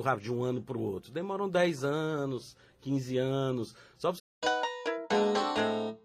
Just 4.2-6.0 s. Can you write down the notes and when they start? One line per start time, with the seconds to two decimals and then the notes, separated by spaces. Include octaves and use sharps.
4.43 D#4 B4 F#5
4.63 A#5
4.86 E4 A#4
5.10 B2 D3 G#3 A#3
5.35 D3 C4 D4 F#4 G4 A4
5.56 A2 D3 G#3 C4 A#5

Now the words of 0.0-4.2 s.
rápidas de um ano para o outro, demoram 10 anos, 15 anos. Só para